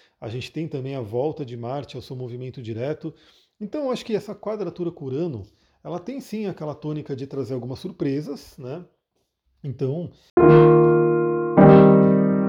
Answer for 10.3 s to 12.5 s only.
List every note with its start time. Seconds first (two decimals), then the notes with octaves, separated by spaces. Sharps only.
10.37 D#3 A#3 F4
11.57 D#3 G3 C4 D#4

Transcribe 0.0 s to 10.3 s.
a gente tem também a volta de Marte ao seu movimento direto. Então, acho que essa quadratura com Urano, ela tem sim aquela tônica de trazer algumas surpresas, né? Então,